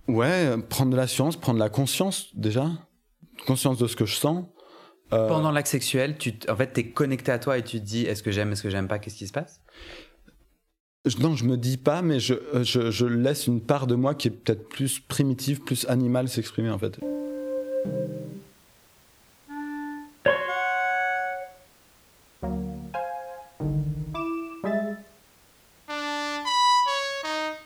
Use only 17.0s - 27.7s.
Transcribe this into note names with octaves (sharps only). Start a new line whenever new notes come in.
D4 C5
C3 D#3 G3
D4
F#4 C#5 C6 C#6
F#5
D2 F#3 A#3
C5 F5 G#5
G1 C2 D3 D#3
E4 D6 E7
G3 G#3 G#4 E5 A6
D4
B5
C#5
D#4